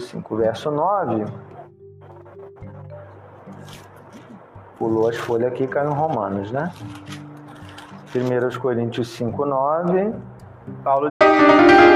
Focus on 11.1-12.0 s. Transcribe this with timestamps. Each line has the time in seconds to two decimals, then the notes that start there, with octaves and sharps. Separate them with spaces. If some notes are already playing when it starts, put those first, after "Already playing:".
11.21 D#4 G4
11.39 D4
11.49 D#4
11.59 F4
11.69 G4
11.78 F4 G#4